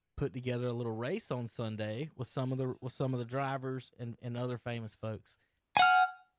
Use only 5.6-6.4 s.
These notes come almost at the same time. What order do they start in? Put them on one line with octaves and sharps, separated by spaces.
G#5 F#5 F6